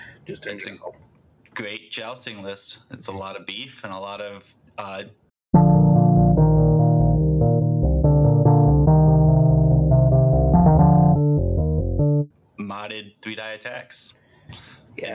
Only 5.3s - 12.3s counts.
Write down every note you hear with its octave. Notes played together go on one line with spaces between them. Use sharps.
A#1 D3 F3
A#2
A#2
A#1
A#1 D#3
A#2
A#2
A#1
C2
A#2
A#2
C2
C2 D3
A#2
A#2 D3
C2
C2 D#3
C3
C3
C2
C2
C3
C3
C2
F1 F3
D#3
D#2 D3 F3
F1
D3
F1
D#2
F1
D3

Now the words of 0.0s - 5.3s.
just in It's a- general. Great jousting list. It's a lot of beef and a lot of uh,